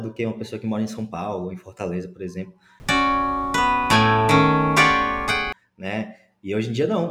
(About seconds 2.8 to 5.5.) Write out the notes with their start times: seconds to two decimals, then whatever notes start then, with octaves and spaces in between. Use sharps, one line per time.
2.88 C#4 F#4 D5
3.54 B3 B4
3.90 A2 A3 G5 G#5
4.29 D#3 C#4
4.76 F4 G4 C#5 D5 F#5 G5
5.28 G#4 F#5 G5